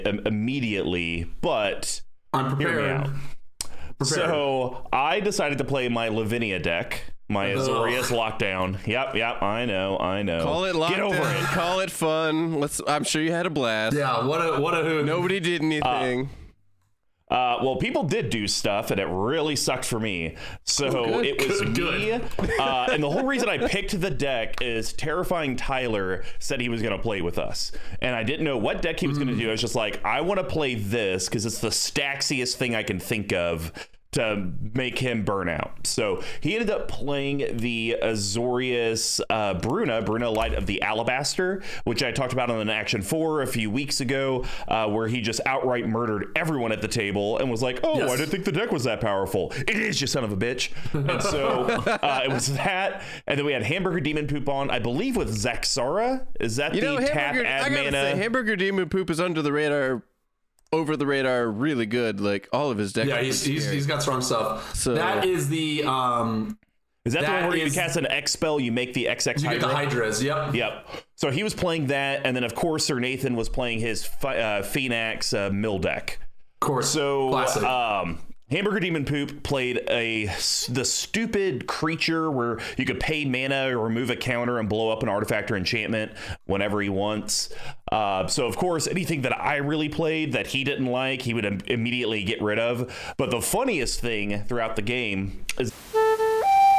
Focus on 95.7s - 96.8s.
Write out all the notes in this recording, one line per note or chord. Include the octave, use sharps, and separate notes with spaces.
A4
A4
G5